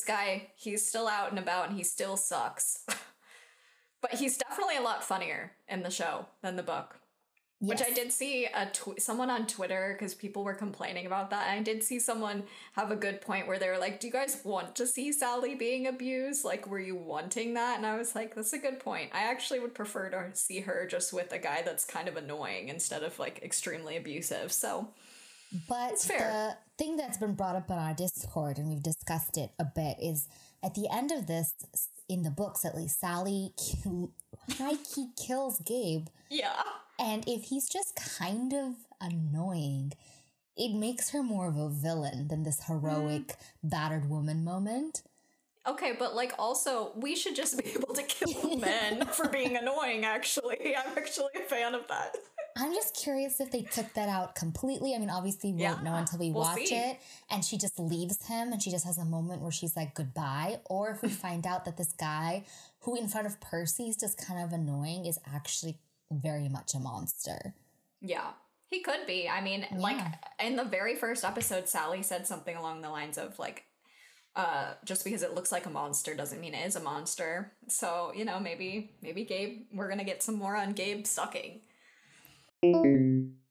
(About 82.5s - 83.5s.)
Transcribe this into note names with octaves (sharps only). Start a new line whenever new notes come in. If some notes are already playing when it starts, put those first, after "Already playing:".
F3
E4
C#3
C3